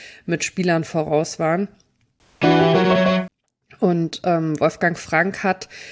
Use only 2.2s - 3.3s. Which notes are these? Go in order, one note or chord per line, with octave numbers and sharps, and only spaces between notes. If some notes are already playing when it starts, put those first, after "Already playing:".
E3 D4 F#4
E4 G4
F#3 F#4 A#4
F#3
C#5 E5
F#3
F#3 C#5 E5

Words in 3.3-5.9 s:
Und ähm, Wolfgang Frank hat